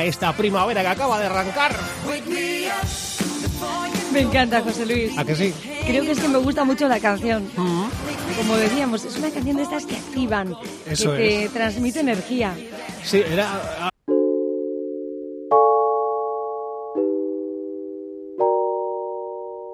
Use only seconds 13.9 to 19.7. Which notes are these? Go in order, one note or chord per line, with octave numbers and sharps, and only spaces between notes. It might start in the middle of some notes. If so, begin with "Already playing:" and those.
D4 F#4 A4 C5
A4 D5 F5 G#5 C#6
D#4 G4 B4
F#4 A#4 D5 G5 A#5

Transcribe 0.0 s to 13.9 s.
a esta primavera que acaba de arrancar. Wake me up Me encanta, José Luis. ¿A que sí? Creo que es que me gusta mucho la canción. Como decíamos, es una canción de estas que activan, Eso que te es. transmite energía. Sí, era